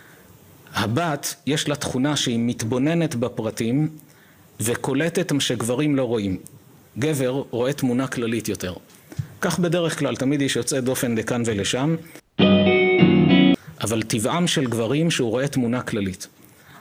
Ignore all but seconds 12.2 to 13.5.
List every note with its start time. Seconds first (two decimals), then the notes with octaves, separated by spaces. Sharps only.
12.39 G2 F#3 F4 G4 B4 D#5
12.66 F#4
12.99 F#2 D#3 F#3 A#3 F4
13.29 B3 C#4 E4